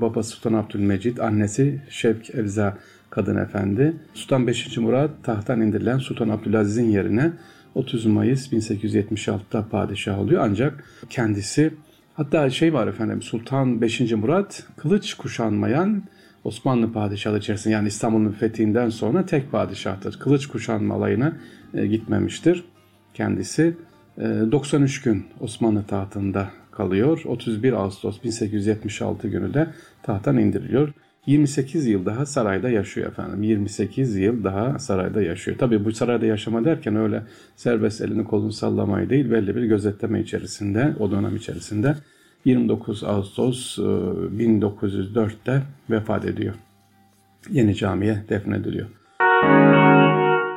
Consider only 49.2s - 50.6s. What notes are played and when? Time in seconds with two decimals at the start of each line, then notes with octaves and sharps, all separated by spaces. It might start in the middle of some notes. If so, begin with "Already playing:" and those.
Already playing: F#4 A#4
49.42 D#3 G#3 C#4
49.73 F#4 A#4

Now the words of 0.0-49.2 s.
Babası Sultan Abdülmecid, annesi Şevk Evza Kadın Efendi. Sultan 5. Murat tahttan indirilen Sultan Abdülaziz'in yerine 30 Mayıs 1876'da padişah oluyor. Ancak kendisi Hatta şey var efendim Sultan 5. Murat kılıç kuşanmayan Osmanlı padişahı içerisinde yani İstanbul'un fethinden sonra tek padişahtır. Kılıç kuşanma alayına e, gitmemiştir kendisi. E, 93 gün Osmanlı tahtında kalıyor. 31 Ağustos 1876 günü de tahttan indiriliyor. 28 yıl daha sarayda yaşıyor efendim. 28 yıl daha sarayda yaşıyor. Tabi bu sarayda yaşama derken öyle serbest elini kolunu sallamayı değil belli bir gözetleme içerisinde o dönem içerisinde 29 Ağustos 1904'te e, vefat ediyor. Yeni camiye defnediliyor.